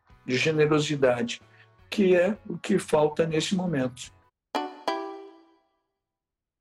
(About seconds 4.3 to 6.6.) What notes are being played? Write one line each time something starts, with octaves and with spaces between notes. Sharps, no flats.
D4 F#4
E4 G4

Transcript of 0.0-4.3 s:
de generosidade, que é o que falta nesse momento.